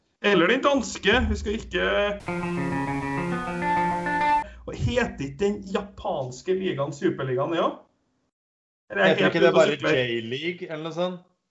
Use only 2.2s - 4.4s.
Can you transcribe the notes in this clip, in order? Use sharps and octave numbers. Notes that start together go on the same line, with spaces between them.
F3
F3
C#3
C#3
C#3
C#3
F3
B3
F3
D4
F3
F3
D4
D4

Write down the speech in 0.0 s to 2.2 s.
Eller den danske. Vi skal ikke